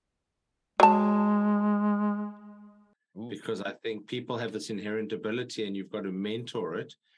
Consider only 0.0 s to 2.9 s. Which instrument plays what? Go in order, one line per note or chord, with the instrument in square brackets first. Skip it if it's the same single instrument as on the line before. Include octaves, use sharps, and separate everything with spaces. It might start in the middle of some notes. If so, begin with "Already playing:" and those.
[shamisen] F#3 A5 [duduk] G#3